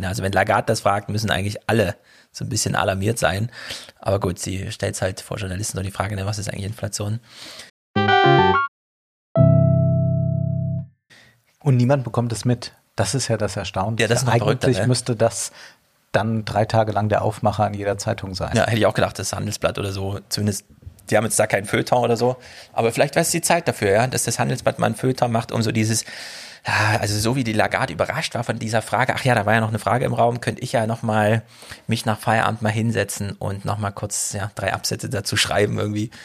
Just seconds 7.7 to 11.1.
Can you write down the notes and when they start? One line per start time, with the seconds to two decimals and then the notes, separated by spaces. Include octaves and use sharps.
7.96 G#2 G4
8.08 G4 F#5 F#6
8.24 C#3 F4
8.38 F#2 F#4 A5
8.54 C#6 F6
9.36 G2 C3 E3 E5